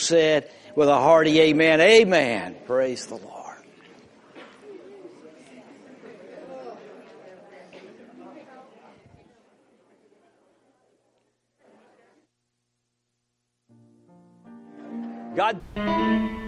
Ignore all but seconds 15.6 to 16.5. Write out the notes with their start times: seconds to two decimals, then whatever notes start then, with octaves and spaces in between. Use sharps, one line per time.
15.76 G#3
15.87 E4
15.98 A3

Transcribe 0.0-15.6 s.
said with a hearty amen, amen. Praise the Lord. God